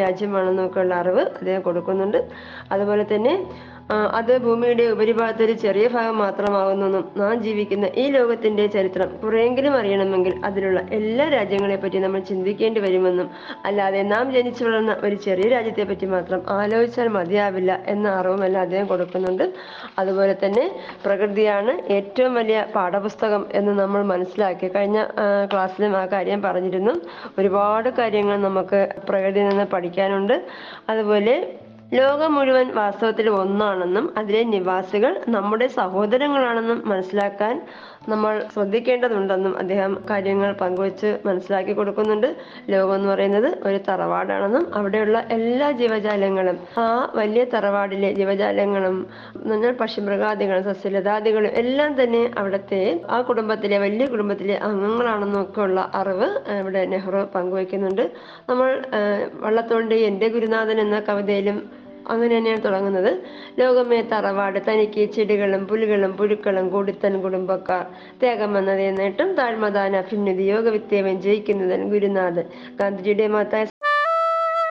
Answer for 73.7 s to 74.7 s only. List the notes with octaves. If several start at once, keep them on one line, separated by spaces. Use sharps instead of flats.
D5
E5